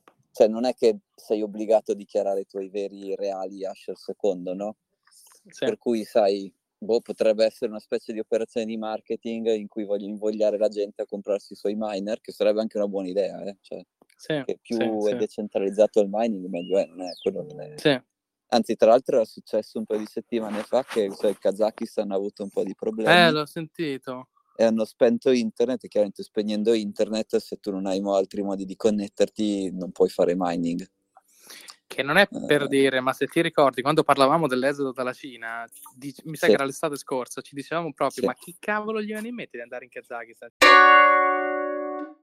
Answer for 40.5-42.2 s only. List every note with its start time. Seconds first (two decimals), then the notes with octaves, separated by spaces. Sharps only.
40.62 D4 F#4 C#5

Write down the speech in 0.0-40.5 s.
cioè non è che sei obbligato a dichiarare i tuoi veri reali hash al secondo, no? Sì. Per cui sai, boh, potrebbe essere una specie di operazione di marketing in cui voglio invogliare la gente a comprarsi i suoi miner, che sarebbe anche una buona idea, eh? cioè, sì, che più sì, è decentralizzato il mining, meglio è, non è quello non è... Sì. Anzi, tra l'altro era successo un paio di settimane fa che cioè, il Kazakistan ha avuto un po' di problemi. Eh, l'ho sentito e hanno spento internet e chiaramente spegnendo internet se tu non hai altri modi di connetterti non puoi fare mining. Che non è per uh, dire, ma se ti ricordi, quando parlavamo dell'esodo dalla Cina, dic- mi sa sì. che era l'estate scorsa, ci dicevamo proprio, sì. ma chi cavolo gli viene in mente di andare in Kazakistan?